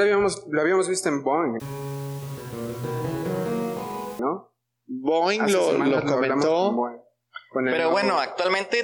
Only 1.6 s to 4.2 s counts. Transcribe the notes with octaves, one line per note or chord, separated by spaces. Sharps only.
C#3
C#3
B2
A#2
B2
B2 D#3
C#3 E3
D#3 F#3
F#3 A#3
G#3 B3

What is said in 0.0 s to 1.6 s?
habíamos, lo habíamos visto en Boeing,